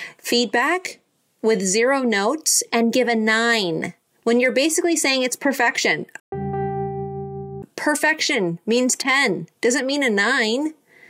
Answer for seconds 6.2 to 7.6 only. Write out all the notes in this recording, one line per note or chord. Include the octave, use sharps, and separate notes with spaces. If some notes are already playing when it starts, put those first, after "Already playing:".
E2 C#3 G3 G4
G4